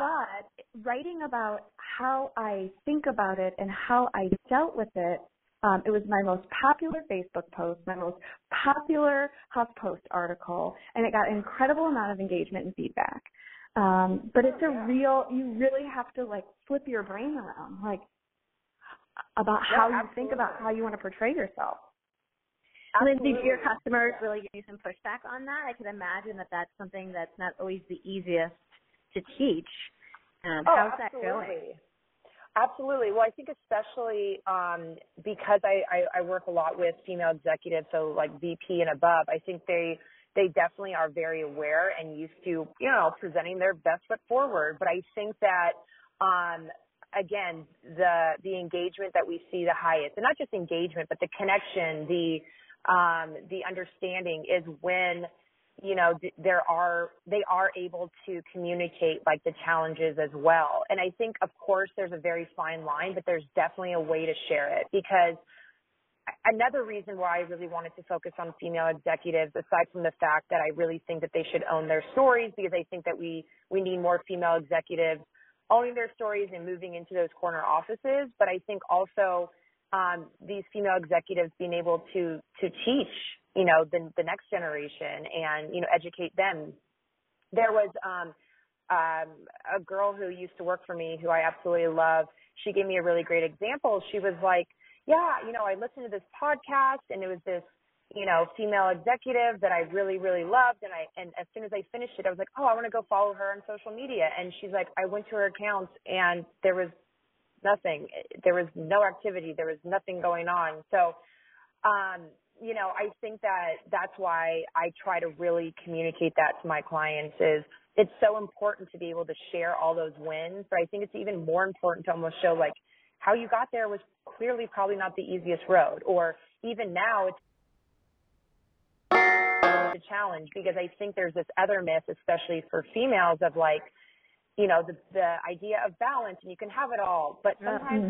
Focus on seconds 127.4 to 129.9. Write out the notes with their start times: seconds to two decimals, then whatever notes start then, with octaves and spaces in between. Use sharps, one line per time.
129.11 F#4 A#4 E6 A6 C7
129.63 F3 C#5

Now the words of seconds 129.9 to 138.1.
a challenge because I think there's this other myth, especially for females of like, you know, the, the idea of balance and you can have it all, but sometimes